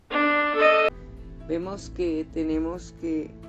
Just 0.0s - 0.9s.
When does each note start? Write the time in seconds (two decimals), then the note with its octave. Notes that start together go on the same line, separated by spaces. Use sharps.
0.11 D4
0.55 A4 D#5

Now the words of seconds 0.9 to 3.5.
Vemos que tenemos que